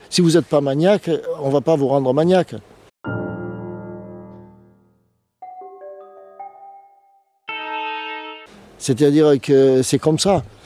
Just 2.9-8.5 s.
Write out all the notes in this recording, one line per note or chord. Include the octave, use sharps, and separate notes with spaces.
D#1 F2 F6
F#5
G4
D5
D#6
E5
G5
D#4 A4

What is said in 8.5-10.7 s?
C'est-à-dire que c'est comme ça.